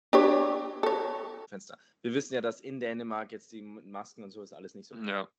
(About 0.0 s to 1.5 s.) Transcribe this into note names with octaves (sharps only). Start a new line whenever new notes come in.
D4 G4 C#5
A4 C#5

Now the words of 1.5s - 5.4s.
Fenster. Wir wissen ja, dass in Dänemark jetzt die Masken und so ist alles nicht so, ja.